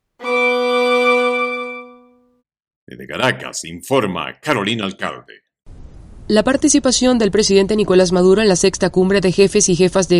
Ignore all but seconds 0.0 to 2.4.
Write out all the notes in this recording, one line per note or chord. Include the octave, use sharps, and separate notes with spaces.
B3 D6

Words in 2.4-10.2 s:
Desde Caracas informa Carolina Alcalde. La participación del presidente Nicolás Maduro en la sexta cumbre de jefes y jefas de